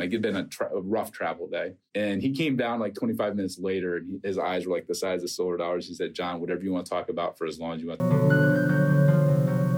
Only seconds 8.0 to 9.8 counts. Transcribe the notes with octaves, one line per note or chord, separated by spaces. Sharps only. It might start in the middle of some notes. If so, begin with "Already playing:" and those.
Already playing: B2 F3 F#3 B3
D3
F3 F#6
G6
D3
G6
F#3 G6
D3
F3
C3
F#3 G6